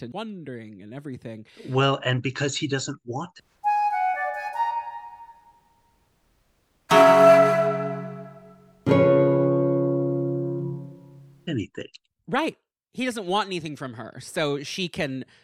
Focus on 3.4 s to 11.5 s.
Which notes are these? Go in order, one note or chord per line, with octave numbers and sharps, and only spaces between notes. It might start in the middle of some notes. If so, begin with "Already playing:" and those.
G#5
F#5
D5
G#5
A#5
C#3 F#3 E5
C#3 F3 G#4 B4 C#5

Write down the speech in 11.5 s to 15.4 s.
anything. Right. He doesn't want anything from her. So she can